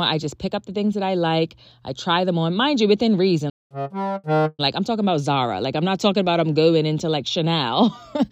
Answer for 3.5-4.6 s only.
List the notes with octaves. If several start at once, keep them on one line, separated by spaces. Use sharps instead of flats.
C#3
G3
D#3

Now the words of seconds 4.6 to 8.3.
Like, I'm talking about Zara. Like, I'm not talking about I'm going into like Chanel